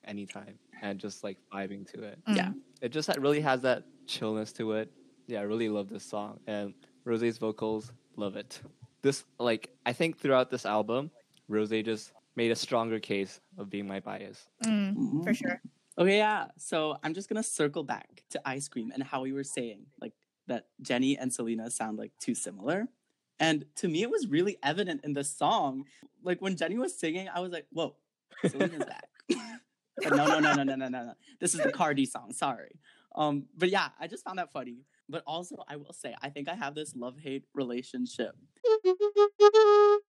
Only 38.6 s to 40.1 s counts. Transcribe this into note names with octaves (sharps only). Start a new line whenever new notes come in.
B4
A4
F#4
G#4
G#4
G#4
A4
G#4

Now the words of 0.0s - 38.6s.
anytime and just like vibing to it. Yeah. It just ha- really has that chillness to it. Yeah, I really love this song and Rose's vocals, love it. This like I think throughout this album, Rose just made a stronger case of being my bias. Mm, Mm-hmm. for sure. Okay, yeah. So I'm just gonna circle back to ice cream and how we were saying like that Jennie and Selena sound like too similar. And to me, it was really evident in the song. Like when Jennie was singing, I was like, "Whoa, Selena's back." but no, no, no, no, no, no, no, no. This is the Cardi song. Sorry. Um, but yeah, I just found that funny. But also, I will say, I think I have this love-hate relationship